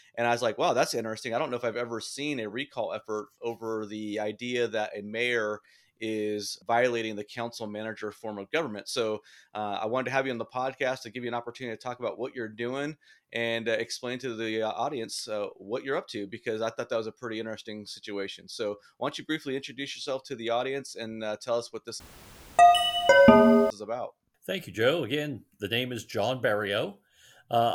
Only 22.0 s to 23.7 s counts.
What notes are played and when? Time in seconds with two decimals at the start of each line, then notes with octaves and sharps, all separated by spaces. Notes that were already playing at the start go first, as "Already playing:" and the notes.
22.59 F5
22.75 F#7
23.09 C#5
23.28 A#3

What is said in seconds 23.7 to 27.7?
is about? Thank you, Joe. Again, the name is John Bariou. Uh,